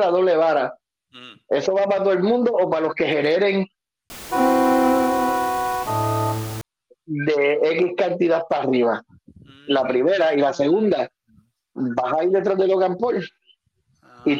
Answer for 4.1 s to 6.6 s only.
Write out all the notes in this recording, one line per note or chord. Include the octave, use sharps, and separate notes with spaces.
C4 E4 F#4 B4
A2 A3 D4 D#5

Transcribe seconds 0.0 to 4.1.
la doble vara. ¿Eso va para todo el mundo o para los que generen